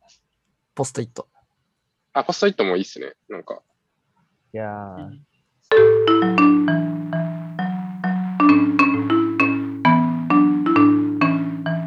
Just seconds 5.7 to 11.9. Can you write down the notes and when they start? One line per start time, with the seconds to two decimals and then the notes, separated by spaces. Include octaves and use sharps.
5.72 A4
5.77 A2 G4
6.08 E4
6.22 F#3
6.38 D4
6.68 E3
7.13 E3
7.59 F#3
8.04 F#3
8.40 D4
8.49 A2 C#4
8.79 C#4
8.94 A2
9.10 E4
9.40 A2 C#4
9.85 E3 B3
10.30 F#3 D4
10.66 E4
10.75 A2 D4
11.21 E3 C#4
11.66 E3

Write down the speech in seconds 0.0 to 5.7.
ポストイット。あ、ポストイットもいいっすね。なんか、いやー